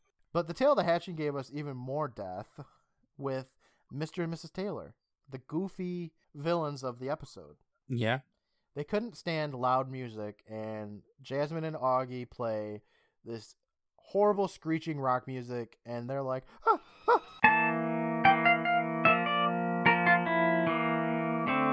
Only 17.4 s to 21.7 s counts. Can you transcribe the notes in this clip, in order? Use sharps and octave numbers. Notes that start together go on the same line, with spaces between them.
E3 A#3 A5
E3 A#3 G5
F5
F5
F3 A#3 E5
D5
F3 A#3 A#4
F4
E4
E3 A#3
D3 A3 C4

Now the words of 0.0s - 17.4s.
But the Tale of the Hatching gave us even more death with Mr. and Mrs. Taylor, the goofy villains of the episode. Yeah, They couldn't stand loud music, and Jasmine and Augie play this horrible screeching rock music, and they're like, ah, ah,